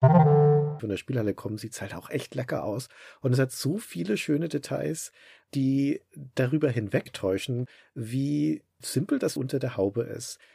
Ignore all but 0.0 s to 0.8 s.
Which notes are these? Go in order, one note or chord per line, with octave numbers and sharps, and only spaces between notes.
C3
D#3
F3
D#3
D3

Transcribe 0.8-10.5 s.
von der Spielhalle kommen, sieht's halt auch echt lecker aus und es hat so viele schöne Details, die darüber hinwegtäuschen, wie simpel das unter der Haube ist.